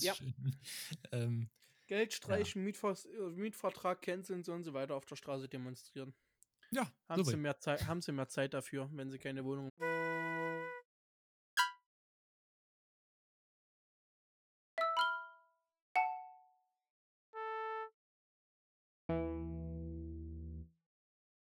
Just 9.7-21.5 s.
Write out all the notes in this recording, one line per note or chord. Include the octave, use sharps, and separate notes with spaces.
E3 B4
B5 F6 G6 G#6
E5 E6
B5 F6 G7
F#5 A5
A4
D#2 E3